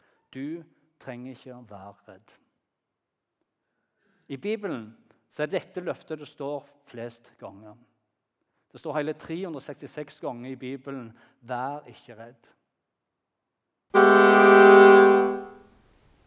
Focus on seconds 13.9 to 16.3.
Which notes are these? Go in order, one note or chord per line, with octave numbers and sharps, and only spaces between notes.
G#3 A3 B3 G4